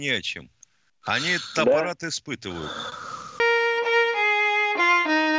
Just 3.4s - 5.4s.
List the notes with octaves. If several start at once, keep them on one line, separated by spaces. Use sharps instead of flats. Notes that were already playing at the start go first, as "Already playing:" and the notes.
Already playing: A#4
A#4
G#4
F4
D#4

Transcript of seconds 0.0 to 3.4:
не о чем. Они этот Да. аппарат испытывают.